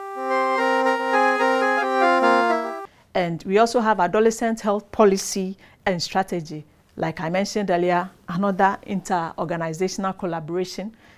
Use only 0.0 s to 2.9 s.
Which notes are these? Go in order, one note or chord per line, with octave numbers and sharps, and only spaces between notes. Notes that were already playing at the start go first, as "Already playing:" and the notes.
Already playing: G4
C4
C5 C6
C4 A#4 A#5
A#4 A#5
C4
G#4 G#5
C4 A#4 A#5
G#4 G#5
F5
C4 G4 G5
F4 F5
A#3 F4 F5
E4 E5
G4